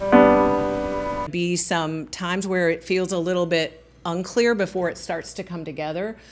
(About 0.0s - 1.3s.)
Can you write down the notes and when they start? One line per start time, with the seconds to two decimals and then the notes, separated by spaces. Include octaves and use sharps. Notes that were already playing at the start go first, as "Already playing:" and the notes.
Already playing: G3
0.12 G3 B3 D4